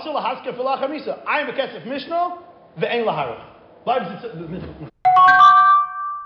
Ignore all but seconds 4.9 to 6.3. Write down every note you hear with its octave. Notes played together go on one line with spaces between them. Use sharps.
F#5
C#6
G6
D6